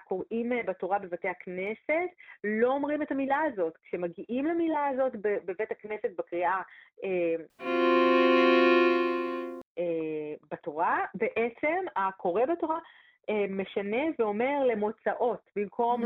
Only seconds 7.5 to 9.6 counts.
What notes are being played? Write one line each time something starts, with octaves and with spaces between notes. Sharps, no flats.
C4 F4 F#4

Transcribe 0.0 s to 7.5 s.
הקוראים אה, בתורה בבתי הכנסת, לא אומרים את המילה הזאת. כשמגיעים למילה הזאת בבית הכנסת בקריאה